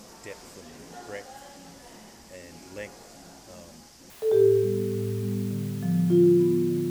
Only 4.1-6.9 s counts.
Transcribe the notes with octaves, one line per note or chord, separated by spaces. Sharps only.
A4
A2 G4
G3 B3
A2
G3 B3
D3
F3 B3
D3 F4
F3 B3
D3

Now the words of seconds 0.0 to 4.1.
depth and breadth and length